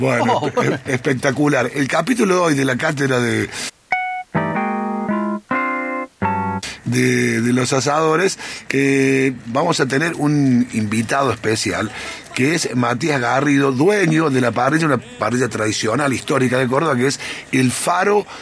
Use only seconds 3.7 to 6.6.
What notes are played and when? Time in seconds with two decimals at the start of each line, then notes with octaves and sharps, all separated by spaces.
3.92 F#5
4.35 G2 E3 A3 D#4 G4 D5
4.54 G#3 A#3 F#4 G#4 G5
5.09 G#3 E4 F4
5.51 C4 D4 F4 C5
6.22 G2 F#3 C#4 A5